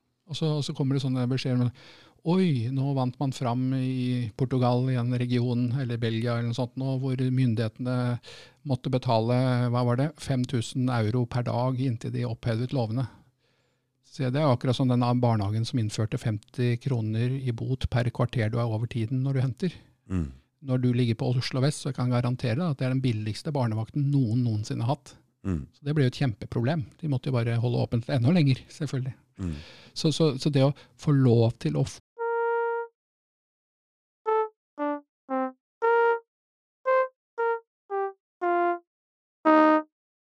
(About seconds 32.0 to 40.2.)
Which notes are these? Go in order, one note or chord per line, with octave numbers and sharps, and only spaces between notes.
A#4
A4
D4
C4
A#4
C5
A#4
G4
F4
D#4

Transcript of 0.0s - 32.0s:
Og så, og så kommer det sånne beskjeder Oi, nå vant man fram i Portugal, i en region, eller Belgia eller noe sånt, nå, hvor myndighetene måtte betale hva var det, 5000 euro per dag inntil de opphevet lovene. Så det er akkurat som den barnehagen som innførte 50 kroner i bot per kvarter du er over tiden når du henter. Mm. Når du ligger på Oslo vest, så kan jeg garantere deg at det er den billigste barnevakten noen noensinne har hatt. Mm. Så det ble jo et kjempeproblem. De måtte jo bare holde åpent enda lenger, selvfølgelig. Mm. Så, så, så det å få lov til å